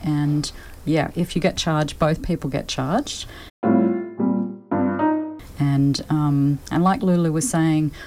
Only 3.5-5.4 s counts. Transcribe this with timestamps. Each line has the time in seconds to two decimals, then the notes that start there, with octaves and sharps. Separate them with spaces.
3.63 A2 G3 C4 F4
4.18 A#2 G3 C4
4.71 G2 F3 C4 F4
4.99 D#4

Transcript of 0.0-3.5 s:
And yeah, if you get charged, both people get charged.